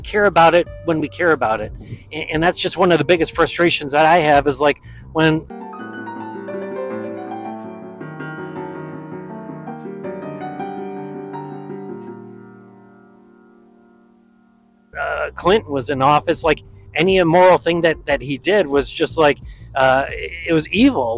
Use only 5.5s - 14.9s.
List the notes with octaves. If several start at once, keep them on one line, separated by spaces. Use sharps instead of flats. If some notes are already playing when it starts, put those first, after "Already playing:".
Already playing: G3 A#3 F#5 G5
A#3 A5
D#6
A2 F#6
A2 F#6
A#5
A2 A5
G3
D5
G3
D5
G3 C5
A2 C5
A2 D5
F#5
A2 G5
A3 G5
F#2
F#2
D#3
D#3
F#2
F#2 A5
D#3
F#2
F#2
A3
D#3
A#3 G5
G3
F#2 D5
D3 D#5
D3 F#5
G3 G5
G3
D3
G3
D3 A#5
G3
G3
A#2
A#2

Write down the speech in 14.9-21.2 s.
uh, clinton was in office like any immoral thing that that he did was just like uh, it was evil